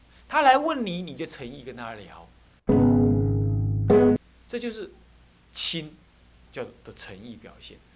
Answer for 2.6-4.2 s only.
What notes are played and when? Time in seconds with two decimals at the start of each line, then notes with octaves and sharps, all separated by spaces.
2.69 G#1 F#2 C#3 G#3 B3
3.90 G#3 B3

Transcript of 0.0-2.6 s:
他来问你，你就诚意跟他聊，